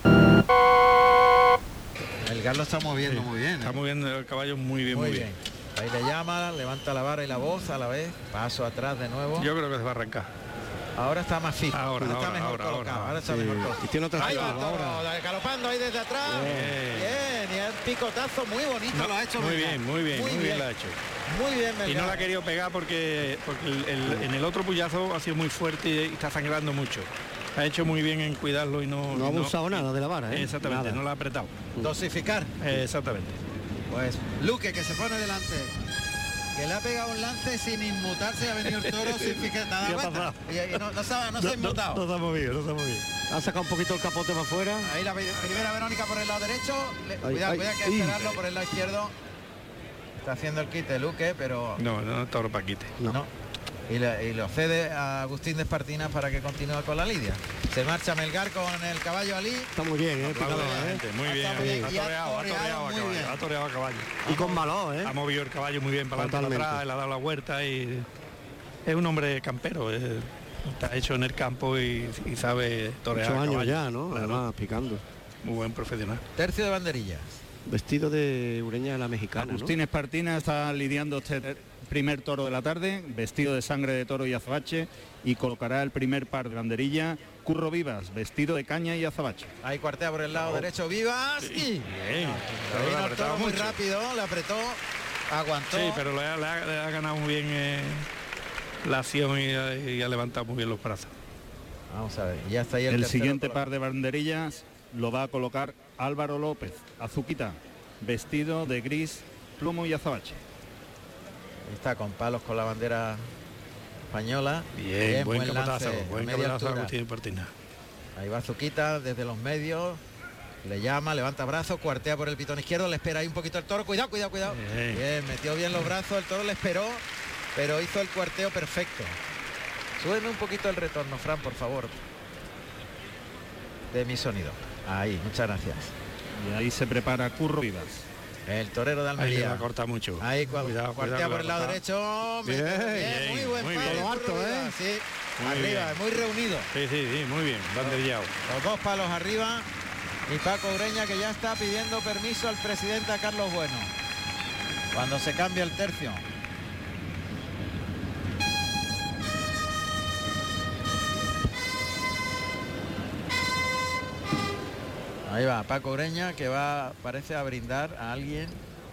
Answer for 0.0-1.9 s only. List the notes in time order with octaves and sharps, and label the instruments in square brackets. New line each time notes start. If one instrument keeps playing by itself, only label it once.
[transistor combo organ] D#2 A#2 E3 G3 F6
B4 F#5 C6 C#6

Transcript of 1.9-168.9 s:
El gas lo está moviendo Sí, muy bien. Está ¿eh? moviendo el caballo muy bien, muy, muy, bien. bien. Ahí le llama, levanta la vara y la voz a la vez. Paso atrás de nuevo. Yo creo que se va a arrancar. Ahora está más fijo. Ahora, está ahora, mejor ahora, colocado. ahora. Ahora está Sí, mejor colocado. y tiene otra Ahí va ahora. galopando ahí desde atrás. Bien. Bien, y el picotazo muy bonito No, lo ha hecho. muy Melgar. bien, muy bien, muy bien lo ha hecho. Muy bien, Y no Melgar. la ha querido pegar porque, porque el- el- en el otro puyazo ha sido muy fuerte y está sangrando mucho. Ha hecho muy bien en cuidarlo y no... No ha abusado nada de la vara, ¿eh? Exactamente, Nada. no la ha apretado. Dosificar. Eh, exactamente. Pues Luque que se pone delante. Que le ha pegado un lance sin inmutarse y ha venido el toro sin fijar nada. Y, y no, no se ha, no se ha inmutado. se ha movido, no se ha movido. Ha sacado un poquito el capote para afuera. Ahí la primera Verónica por el lado derecho. Le- Ay, cuidado, ay, cuidado que ay. esperarlo por el lado izquierdo. Está haciendo el quite Luque, pero No, no, toro paquite. no. Y, le- y lo cede a Agustín de Espartina para que continúe con la lidia. Se marcha Melgar con el caballo Ali. Está muy bien, ¿eh? ¿eh? muy bien. Ha toreado, ha toreado a caballo. Ha toreado a caballo. Y con valor, ¿eh? Ha movido el caballo muy bien para adelante, para atrás, le ha dado la vuelta y es un hombre campero. es- está hecho en el campo y, y sabe torear Ocho a años caballo. ya, ¿no? Claro, Además, picando. muy buen profesional. Tercio de banderillas. Vestido de ureña de la mexicana, ¿no? Agustín Espartina está lidiando este primer toro de la tarde, vestido de sangre de toro y azabache, y colocará el primer par de banderilla, Curro Vivas, vestido de caña y azabache. Ahí cuartea por el lado derecho Vivas y Bien. el toro muy rápido, le apretó, aguantó. Sí, pero le ha, le ha- le ha ganado muy bien eh, la acción y, ha- y ha levantado muy bien los brazos. Vamos a ver, ya está ahí el, El siguiente par de banderillas lo va a colocar Álvaro López, Azuquita, vestido de gris, plomo y azabache. Ahí está con palos con la bandera española. Bien, buen lance, capotazo, a buen media capotazo altura. Agustín Martina. Ahí va Zuquita desde los medios. Le llama, levanta brazos, cuartea por el pitón izquierdo, le espera ahí un poquito el toro. Cuidado, cuidado, cuidado. Bien. Bien, metió bien los brazos, el toro le esperó, pero hizo el cuarteo perfecto. Súbeme un poquito el retorno, Fran, por favor. De mi sonido. Ahí, muchas gracias. Y ahí se prepara Curro Vivas. El torero de Ahí le Almería. va a cortar mucho. Ahí Cuidado, cuartea cuidado, por el lado cuidado. derecho. Bien, mete- bien, muy buen muy palo, bien. Alto, ¿eh? Sí, Muy arriba, bien. muy reunido. Sí, sí, sí, muy bien, banderillado. Los dos palos arriba y Paco Ureña que ya está pidiendo permiso al presidente a Carlos Bueno. Cuando se cambia el tercio. Ahí va Paco Ureña que va, parece a brindar a alguien.